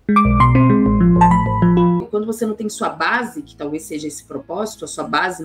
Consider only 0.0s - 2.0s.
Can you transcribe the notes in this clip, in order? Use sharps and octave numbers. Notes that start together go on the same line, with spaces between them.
G#3
D6
B1
B2 C6
C4
G#3
A1
F3
A1 A5
A2 B5
A1
F3
F4